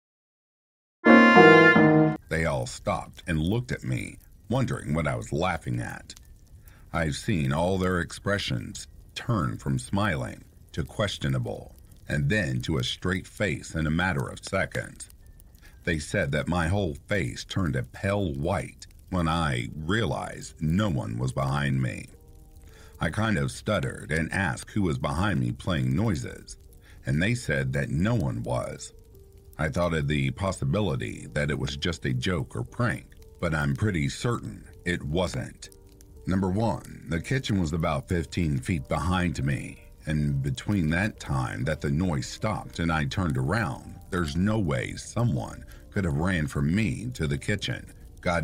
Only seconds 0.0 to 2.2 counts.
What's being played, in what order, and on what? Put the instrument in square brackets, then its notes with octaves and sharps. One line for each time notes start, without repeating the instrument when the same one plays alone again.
[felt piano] A#3 [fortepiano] C4 C#4 D#4 [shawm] F4
[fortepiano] G#2 F#3 [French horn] E3 [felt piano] A#4
[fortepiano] D2 [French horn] D#3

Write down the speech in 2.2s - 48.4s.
they all stopped and looked at me, wondering what I was laughing at. I've seen all their expressions turn from smiling to questionable and then to a straight face in a matter of seconds. They said that my whole face turned a pale white when I realized no one was behind me. I kind of stuttered and asked who was behind me playing noises, and they said that no one was. I thought of the possibility that it was just a joke or prank, but I'm pretty certain it wasn't. Number one, the kitchen was about 15 feet behind me, and between that time that the noise stopped and I turned around, there's no way someone could have ran from me to the kitchen, got